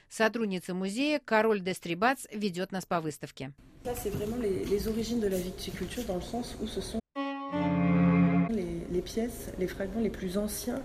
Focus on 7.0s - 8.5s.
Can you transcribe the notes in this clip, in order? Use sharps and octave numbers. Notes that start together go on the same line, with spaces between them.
C#4
F2 C#3 F3 D4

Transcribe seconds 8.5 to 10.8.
les, les pièces, les fragments les plus anciens.